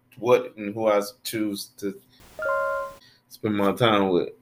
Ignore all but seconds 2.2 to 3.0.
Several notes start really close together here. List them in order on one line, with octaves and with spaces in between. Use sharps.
D#5 F6 C#5 C6